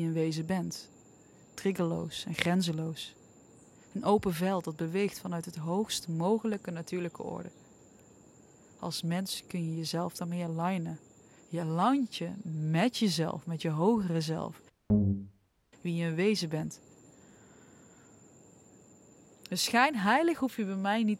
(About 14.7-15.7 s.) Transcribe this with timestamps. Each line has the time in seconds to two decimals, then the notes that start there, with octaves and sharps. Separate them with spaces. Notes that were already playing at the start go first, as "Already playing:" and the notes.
14.90 G#2
15.01 G2